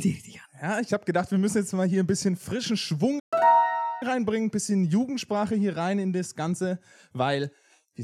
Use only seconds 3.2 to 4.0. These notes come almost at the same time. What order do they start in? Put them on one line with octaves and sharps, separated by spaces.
E5 F#5 A#5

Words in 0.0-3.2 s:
sich richtig an. Ja, ich habe gedacht, wir müssen jetzt mal hier ein bisschen frischen Schwung